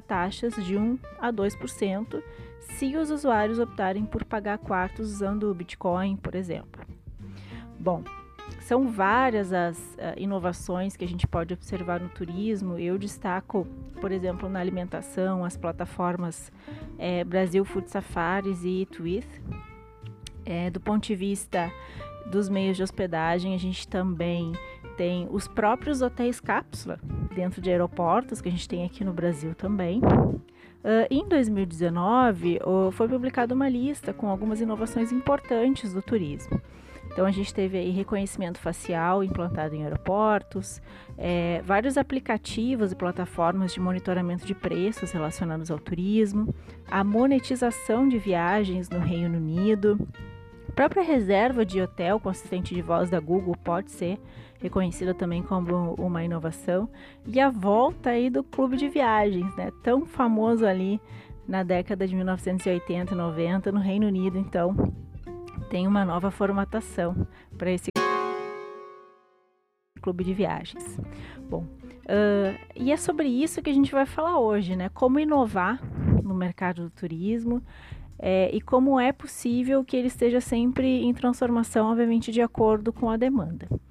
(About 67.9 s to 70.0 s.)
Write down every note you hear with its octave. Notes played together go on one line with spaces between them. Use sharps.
F#4 G#4 C5 C#5